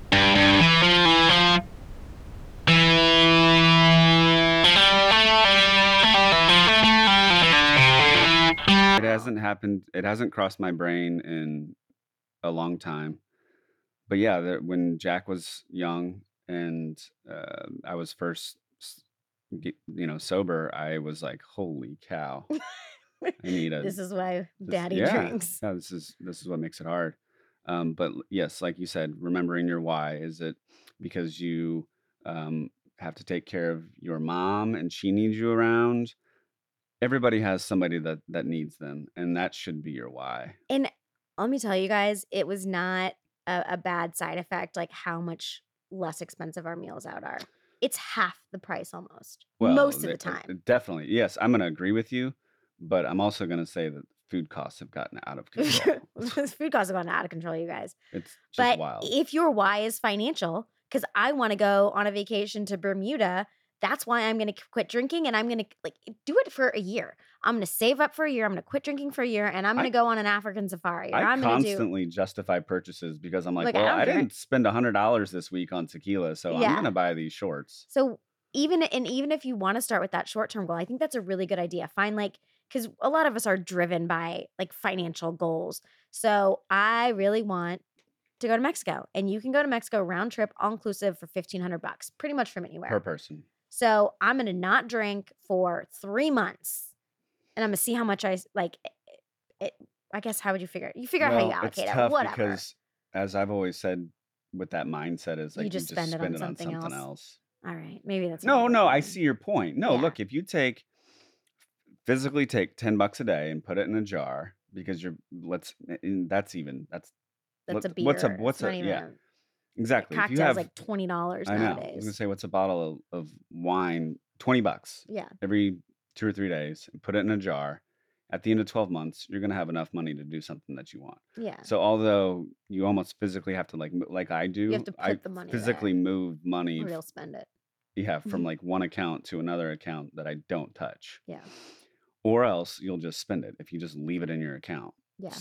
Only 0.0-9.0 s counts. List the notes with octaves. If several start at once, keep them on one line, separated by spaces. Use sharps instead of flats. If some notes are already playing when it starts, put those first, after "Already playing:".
G2
G2
E3
F3
E3
F3
E3
F3
G3
A3
G3
A3
G3
E3
F3
A3
A3
G3
F3
E3
D3
C3
D3
F3
E3
G3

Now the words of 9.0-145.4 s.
It hasn't happened. It hasn't crossed my brain in a long time. But yeah, there, when Jack was young and uh, I was first, you know, sober, I was like, "Holy cow! I need a This is why this- daddy yeah, drinks. Yeah, this is this is what makes it hard. Um, but yes, like you said, remembering your why is it because you um, have to take care of your mom and she needs you around. Everybody has somebody that that needs them, and that should be your why. And let me tell you guys, it was not a, a bad side effect, like how much less expensive our meals out are. It's half the price almost. Most of the uh, time. definitely. Yes, I'm going to agree with you, but I'm also going to say that food costs have gotten out of control. Food costs have gone out of control, you guys. it's just But wild. if your why is financial, because I want to go on a vacation to Bermuda, that's why I'm going to quit drinking and I'm going to like do it for a year. I'm going to save up for a year. I'm going to quit drinking for a year and I'm going to go on an African safari. I I'm going to do. constantly justify purchases because I'm like, Like, well, don't I, didn't spend hundred dollars this week on tequila, so Yeah. I'm going to buy these shorts. So even and even if you want to start with that short term goal, I think that's a really good idea. Find like because a lot of us are driven by like financial goals. So I really want to go to Mexico, and you can go to Mexico round trip, all inclusive for fifteen hundred bucks, pretty much from anywhere. per person. So I'm gonna not drink for three months, and I'm gonna see how much I like. It, it, I guess how would you figure? it? You figure out how you Well, allocate it's it. Whatever. because, as I've always said, with that mindset is like You just spend it on something else. else. All right, maybe that's No, no, I see your point. No, Yeah. look, if you take physically take ten bucks a day and put it in a jar because you're let's that's even that's That's a beer. what's a- what's It's a- yeah. Exactly. You cocktail's have, like twenty dollars I know. I was gonna say what's a bottle of, of wine? Twenty bucks yeah, every two or three days. And put it in a jar. At the end of twelve months, you're gonna have enough money to do something that you want. yeah. So although you almost physically have to like like I do, you have to put I the money physically move money. Or you'll spend it. yeah, from Mhm. like one account to another account that I don't touch, Yeah, or else you'll just spend it if you just leave it in your account, yeah.